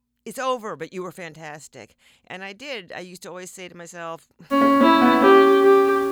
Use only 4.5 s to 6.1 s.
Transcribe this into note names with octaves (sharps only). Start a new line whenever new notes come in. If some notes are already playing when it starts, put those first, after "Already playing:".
Already playing: C#4
C#4
C#4 E4
B3
C#4 G4
G4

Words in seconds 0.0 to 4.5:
it's over, but you were fantastic. And I did. I used to always say to myself,